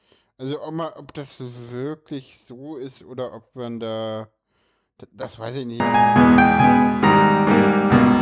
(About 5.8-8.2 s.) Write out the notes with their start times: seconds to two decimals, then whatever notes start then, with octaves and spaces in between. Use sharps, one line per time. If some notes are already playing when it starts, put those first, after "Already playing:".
Already playing: A#2 G#3 B3 A#5
5.94 G#5
6.16 E2 B2 G#3 B3 G#5
6.38 G5
6.59 B2 G#3 B3 G#5
7.02 G#2 D#3 G3 A#5
7.47 G#2 G3 A#3
7.90 C#2 B2 A#3